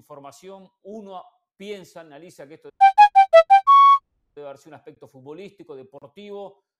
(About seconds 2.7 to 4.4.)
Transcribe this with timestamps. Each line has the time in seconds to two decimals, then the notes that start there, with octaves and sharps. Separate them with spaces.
2.81 G5
2.98 G#5
3.16 G5
3.33 E5
3.50 G5
3.67 C#6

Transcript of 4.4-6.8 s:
debe haber sido un aspecto futbolístico, deportivo,